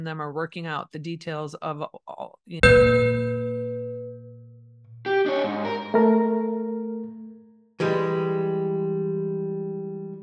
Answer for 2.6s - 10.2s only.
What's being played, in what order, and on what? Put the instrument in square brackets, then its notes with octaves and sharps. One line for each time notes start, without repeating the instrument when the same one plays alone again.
[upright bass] A#2 [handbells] B4 G6
[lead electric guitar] G4
D4 C#5
G#2
A#4
[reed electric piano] A3 A#4
[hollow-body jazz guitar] E3 G3 G#3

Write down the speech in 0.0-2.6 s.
and them are working out the details of, all, you